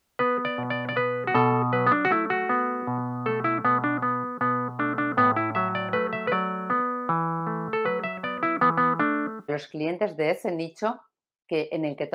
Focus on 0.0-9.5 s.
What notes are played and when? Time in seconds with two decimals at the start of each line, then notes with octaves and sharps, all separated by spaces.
0.19 B3 B4
0.45 D5
0.58 B2
0.70 D5
0.89 D5
0.96 B3 B4
1.27 F#4
1.35 B2 A4
1.72 F#3 B4
1.87 B3
1.92 D4
2.05 F#4
2.11 A3 E4
2.30 F#4
2.49 B3
2.87 B2
3.26 A3 A4
3.44 E4
3.64 B2 B3
3.84 D4
4.02 B3
4.41 B2 B3
4.79 A3 D4
4.98 D4
5.17 A2 B3
5.36 E4
5.55 F#3 E5
5.75 D5
5.93 A3 B4
6.13 E5
6.27 B4
6.32 F#3 D5
6.70 B3
7.09 E3
7.47 A3
7.73 A4
7.85 F#3 B4
8.04 E5
8.23 B3 D5
8.43 E4
8.61 E3 B3
8.78 B3
8.99 A3 D4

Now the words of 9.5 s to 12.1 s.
los clientes de ese nicho que, en el que tú